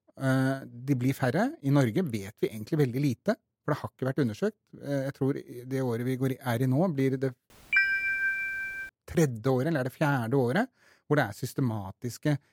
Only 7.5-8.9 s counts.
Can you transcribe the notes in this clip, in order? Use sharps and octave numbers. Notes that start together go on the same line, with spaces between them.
G6 D7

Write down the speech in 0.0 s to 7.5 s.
Eh, De blir færre. I Norge vet vi egentlig veldig lite, for det har ikke vært undersøkt. Eh, Jeg tror det året vi er i nå, blir det